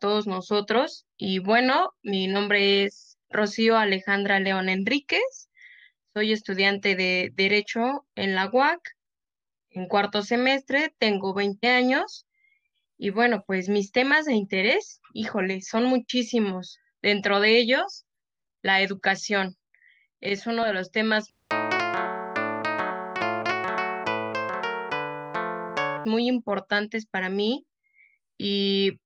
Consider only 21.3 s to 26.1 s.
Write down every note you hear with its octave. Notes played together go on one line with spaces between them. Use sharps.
A2 D#4
F#4
F4
F#3 A3
A2 D4
D#4
F#3 A3
F#4
A2 F4
F4
F#4
F#3 A3
F#4
A2 B4
C5
F#3 A3
A#4
D3 B4
F3 A3
D3 C#5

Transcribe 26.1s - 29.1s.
muy importantes para mí. Y